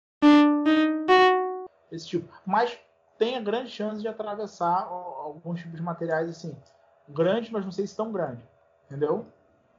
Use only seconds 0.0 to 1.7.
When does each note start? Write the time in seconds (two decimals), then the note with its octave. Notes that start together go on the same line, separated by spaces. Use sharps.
0.23 D4
0.66 D#4
1.09 F#4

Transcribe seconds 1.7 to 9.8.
esse tipo. Mas tem a grande chance de atravessar alguns tipos de materiais assim. Grande, mas não sei se tão grande. Entendeu?